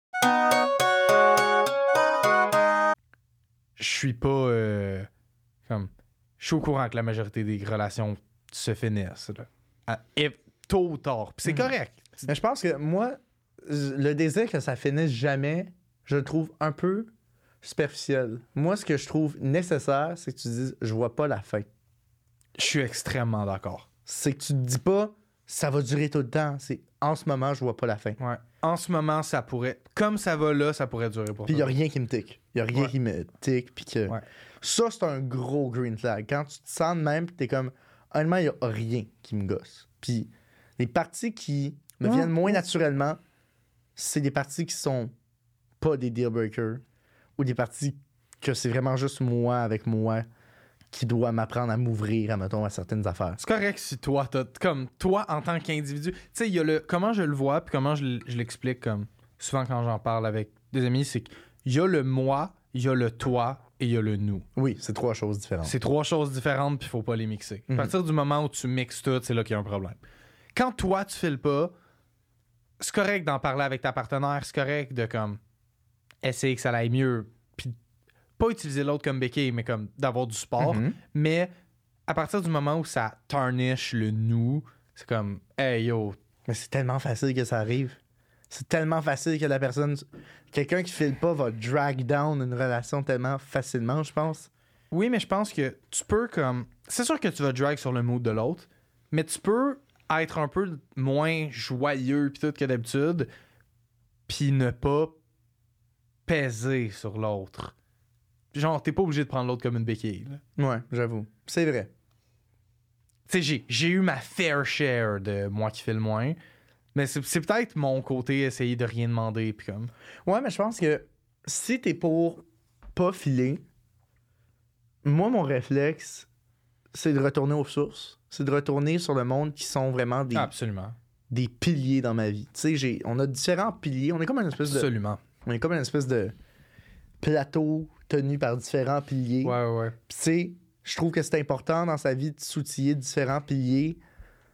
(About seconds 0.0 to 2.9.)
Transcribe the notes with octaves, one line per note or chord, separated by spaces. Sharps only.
F#5
B3 D#4 D#5
C#5
F#4 C#5 F#5
G#3
C#5
C#4
F#5
D#4 B4 D#5
D#5
G#3 F#4 F#5
G#3 D#4 D#5